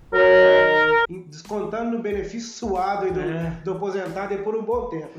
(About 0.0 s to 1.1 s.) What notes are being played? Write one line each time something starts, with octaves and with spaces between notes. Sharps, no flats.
F#3 A#4
D#3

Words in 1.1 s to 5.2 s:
descontando no benefício suado do, é. do aposentado por um bom tempo.